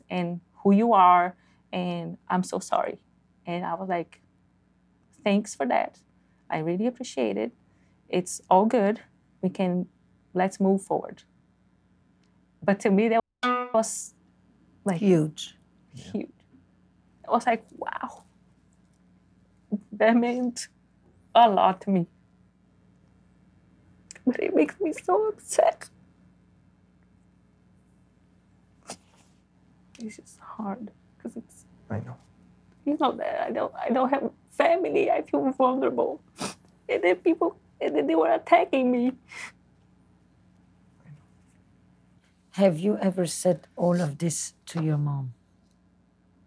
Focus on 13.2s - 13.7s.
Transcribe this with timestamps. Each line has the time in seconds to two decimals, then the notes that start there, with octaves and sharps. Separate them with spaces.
13.43 B3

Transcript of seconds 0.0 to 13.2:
and who you are and i'm so sorry. And i was like thanks for that. I really appreciate it. It's all good. We can let's move forward. But to me that